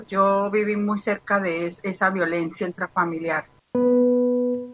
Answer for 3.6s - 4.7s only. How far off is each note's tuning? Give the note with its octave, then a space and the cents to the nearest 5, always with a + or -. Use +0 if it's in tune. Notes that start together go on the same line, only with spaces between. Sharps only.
B3 +0 B4 +0